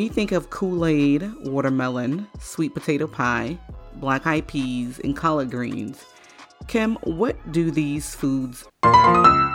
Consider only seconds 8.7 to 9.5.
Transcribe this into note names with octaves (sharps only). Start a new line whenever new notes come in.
A#2 C6
B5
F3 A#3 C6
D#6
C#2 E6